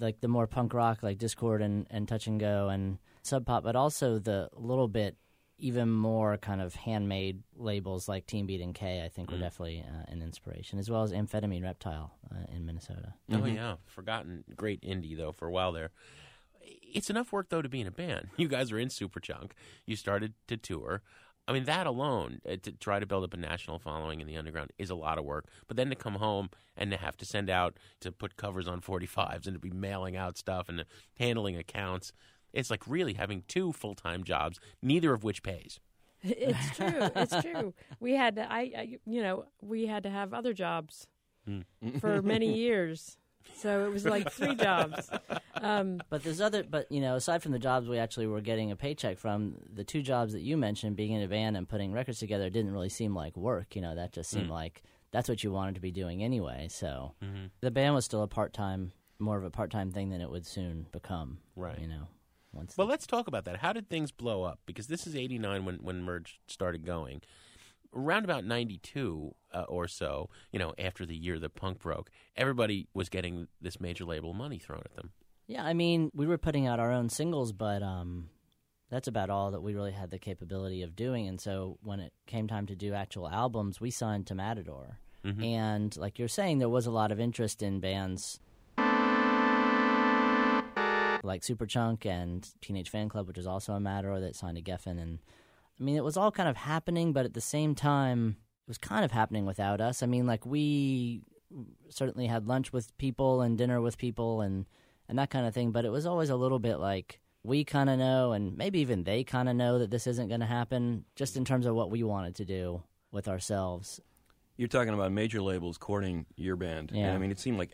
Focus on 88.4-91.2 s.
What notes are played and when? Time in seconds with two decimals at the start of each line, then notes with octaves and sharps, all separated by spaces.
88.78 A3 B3 C4 D4
90.77 G#3 F#4 A4 A#4 D5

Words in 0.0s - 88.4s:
like the more punk rock, like Dischord and, and Touch and Go and Sub Pop, but also the little bit even more kind of handmade labels like Teenbeat and K. I think were definitely uh, an inspiration, as well as Amphetamine Reptile uh, in Minnesota. Oh, yeah. Forgotten. Great indie, though, for a while there. It's enough work, though, to be in a band. You guys are in Superchunk. You started to tour. I mean, that alone, uh, to try to build up a national following in the underground is a lot of work. But then to come home and to have to send out, to put covers on 45s and to be mailing out stuff and handling accounts, it's like really having two full time jobs, neither of which pays. it's true. It's true. We had to, I, I, you know, we had to have other jobs hmm. for many years. So it was like three jobs. Um, But there's other, but you know, aside from the jobs we actually were getting a paycheck from, the two jobs that you mentioned, being in a band and putting records together, didn't really seem like work. You know, that just seemed hmm. like that's what you wanted to be doing anyway. So mm-hmm. the band was still a part time, more of a part time thing than it would soon become. Right. You know, once. Well, let's talk about that. How did things blow up? Because this is 89 when, when Merge started going. Around about 92 uh, or so, you know, after the year that punk broke, everybody was getting this major label money thrown at them. Yeah, I mean, we were putting out our own singles, but um, that's about all that we really had the capability of doing. And so when it came time to do actual albums, we signed to Matador. Mm-hmm. And like you're saying, there was a lot of interest in bands